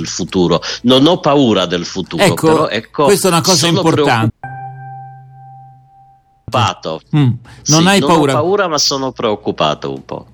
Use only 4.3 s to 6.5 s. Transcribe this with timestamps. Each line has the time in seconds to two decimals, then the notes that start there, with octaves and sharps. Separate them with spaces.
4.43 C3 G5